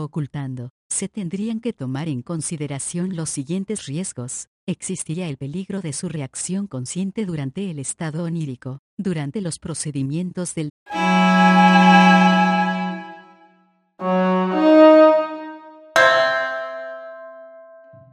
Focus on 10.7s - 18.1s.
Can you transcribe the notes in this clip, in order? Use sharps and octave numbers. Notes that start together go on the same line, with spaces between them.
F#3 E4 G#5
F#3
D#4
C4 E5 G#6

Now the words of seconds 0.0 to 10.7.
ocultando. Se tendrían que tomar en consideración los siguientes riesgos. Existía el peligro de su reacción consciente durante el estado onírico, durante los procedimientos del